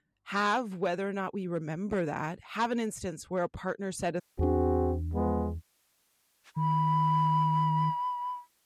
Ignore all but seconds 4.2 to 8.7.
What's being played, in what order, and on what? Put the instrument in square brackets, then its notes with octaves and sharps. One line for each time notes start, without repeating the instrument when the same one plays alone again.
[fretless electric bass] E2 D4 [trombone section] C4 F#4 G#4
[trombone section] F3 G#3 B3
[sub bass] D#3 [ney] B5